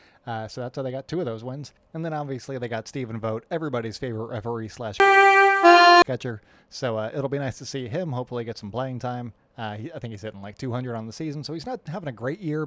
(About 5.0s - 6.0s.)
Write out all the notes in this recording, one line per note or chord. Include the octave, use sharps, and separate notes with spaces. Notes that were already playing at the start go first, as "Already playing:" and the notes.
Already playing: G4
F4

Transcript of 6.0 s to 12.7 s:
catcher. So uh, it'll be nice to see him hopefully get some playing time. Uh, he, I think he's hitting like 200 on the season, so he's not having a great year,